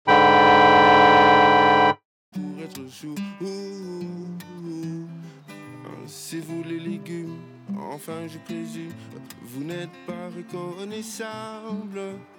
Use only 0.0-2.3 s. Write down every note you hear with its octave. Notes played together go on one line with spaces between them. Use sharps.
G#2 D3 G5 B5